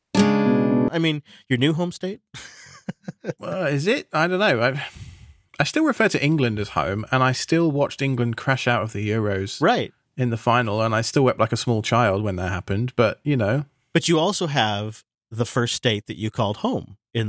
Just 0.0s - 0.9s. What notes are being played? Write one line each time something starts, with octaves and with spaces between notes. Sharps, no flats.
C#3 G#3 D4
B2
B2